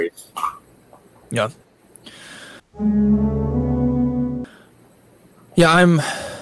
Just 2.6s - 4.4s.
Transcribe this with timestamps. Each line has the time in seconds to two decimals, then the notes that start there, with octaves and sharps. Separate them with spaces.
2.77 D2 C#3 G#3
3.15 A3
3.53 B3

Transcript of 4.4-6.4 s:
Yeah, I'm